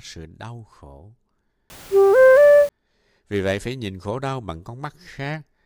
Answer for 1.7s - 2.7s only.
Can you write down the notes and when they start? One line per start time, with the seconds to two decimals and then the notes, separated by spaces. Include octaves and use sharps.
1.92 G4
2.14 C5
2.37 D5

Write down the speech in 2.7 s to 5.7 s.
Vì vậy phải nhìn khổ đau bằng con mắt khác,